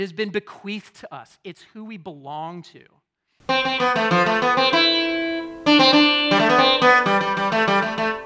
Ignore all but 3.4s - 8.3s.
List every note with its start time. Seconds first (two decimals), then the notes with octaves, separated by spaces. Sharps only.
3.49 C4
3.65 C4
3.80 B3
3.96 A3
4.11 F3
4.26 A3
4.42 B3
4.57 C4
4.73 E4
5.66 D4
5.79 C4
5.93 D4
6.31 G3
6.39 A3
6.49 B3
6.58 C4
6.82 B3
7.06 G3
7.21 G3
7.37 G3
7.52 A3
7.68 G3
7.82 A3
7.98 A3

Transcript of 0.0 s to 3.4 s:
has been bequeathed to us, it's who we belong to.